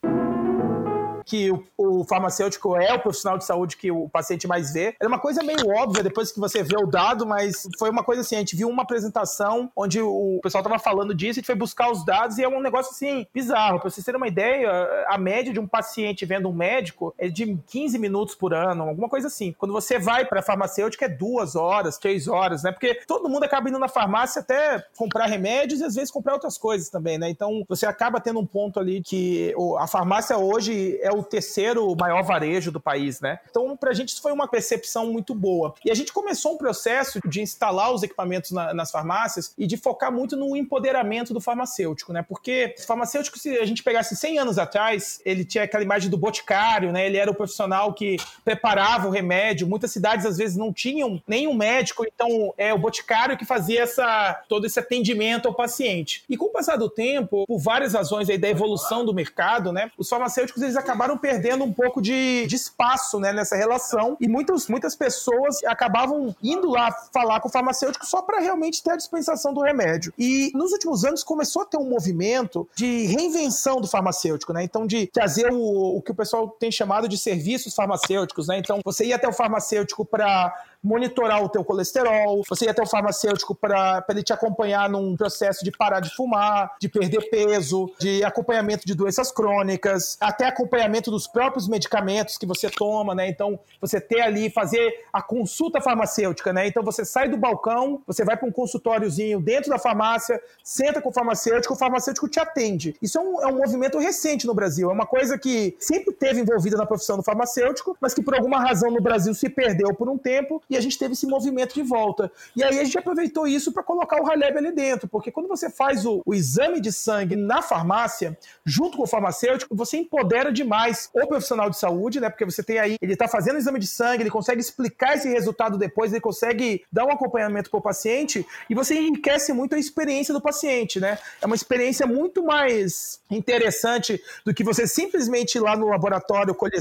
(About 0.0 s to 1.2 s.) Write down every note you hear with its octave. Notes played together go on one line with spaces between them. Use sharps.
D#2 C#3 F3 G#3 B3 E4
F4
F4
F#4
A2 E3 A3
G#4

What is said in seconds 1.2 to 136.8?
que o, o farmacêutico é o profissional de saúde que o paciente mais vê, era uma coisa meio óbvia depois que você vê o dado, mas foi uma coisa assim, a gente viu uma apresentação onde o pessoal tava falando disso, a gente foi buscar os dados e é um negócio assim, bizarro. Pra vocês terem uma ideia, a média de um paciente vendo um médico é de 15 minutos por ano, alguma coisa assim. Quando você vai pra farmacêutica é duas horas, três horas, né? Porque todo mundo acaba indo na farmácia até comprar remédios e às vezes comprar outras coisas também, né? Então você acaba tendo um ponto ali que a farmácia hoje é o terceiro maior varejo do país, né? Então pra gente isso foi uma percepção percepção muito boa. E a gente começou um processo de instalar os equipamentos na, nas farmácias e de focar muito no empoderamento do farmacêutico, né? Porque farmacêutico, se a gente pegasse 100 anos atrás, ele tinha aquela imagem do boticário, né? Ele era o profissional que preparava o remédio. Muitas cidades às vezes não tinham nenhum médico, então é o boticário que fazia essa todo esse atendimento ao paciente. E com o passar do tempo, por várias razões aí da evolução do mercado, né? Os farmacêuticos eles acabaram perdendo um pouco de, de espaço, né, nessa relação e muitos muitas, pessoas acabavam indo lá falar com o farmacêutico só para realmente ter a dispensação do remédio. E nos últimos anos começou a ter um movimento de reinvenção do farmacêutico, né? Então, de trazer o, o que o pessoal tem chamado de serviços farmacêuticos, né? Então, você ia até o farmacêutico para monitorar o teu colesterol, você ia até o farmacêutico para ele te acompanhar num processo de parar de fumar, de perder peso, de acompanhamento de doenças crônicas, até acompanhamento dos próprios medicamentos que você toma, né? Então, você ter ali, fazer a consulta farmacêutica, né? Então, você sai do balcão, você vai para um consultóriozinho dentro da farmácia, senta com o farmacêutico, o farmacêutico te atende. Isso é um, é um movimento recente no Brasil, é uma coisa que sempre teve envolvida na profissão do farmacêutico, mas que por alguma razão no Brasil se perdeu por um tempo e a gente teve esse movimento de volta. E aí a gente aproveitou isso para colocar o Haleb ali dentro, porque quando você faz o, o, exame de sangue na farmácia, junto com o farmacêutico, você empodera demais o profissional de saúde, né? Porque você tem aí, ele está fazendo o exame de sangue, ele consegue explicar esse resultado depois, ele consegue dar um acompanhamento para o paciente e você enriquece muito a experiência do paciente, né? É uma experiência muito mais interessante do que você simplesmente ir lá no laboratório colher